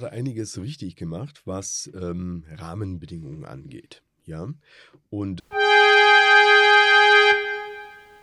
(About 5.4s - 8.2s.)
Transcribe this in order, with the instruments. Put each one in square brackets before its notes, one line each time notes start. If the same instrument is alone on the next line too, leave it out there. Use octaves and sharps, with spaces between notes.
[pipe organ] G#4 G5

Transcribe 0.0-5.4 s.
einiges richtig gemacht, was ähm, Rahmenbedingungen angeht. Ja, und